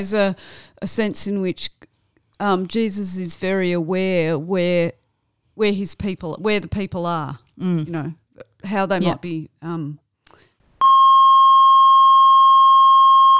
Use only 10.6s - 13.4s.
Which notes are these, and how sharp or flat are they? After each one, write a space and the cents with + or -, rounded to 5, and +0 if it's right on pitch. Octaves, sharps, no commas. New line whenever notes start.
C6 +45